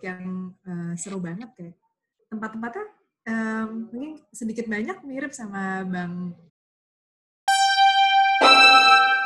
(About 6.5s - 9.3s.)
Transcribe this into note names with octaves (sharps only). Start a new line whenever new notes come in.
G5
E6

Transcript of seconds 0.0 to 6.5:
yang eh, seru banget kayak tempat-tempatnya em, mungkin sedikit banyak mirip sama Bang